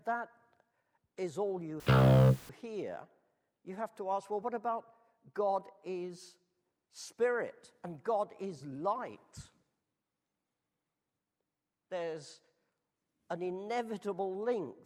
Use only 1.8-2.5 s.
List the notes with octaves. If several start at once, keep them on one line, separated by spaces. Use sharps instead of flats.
C2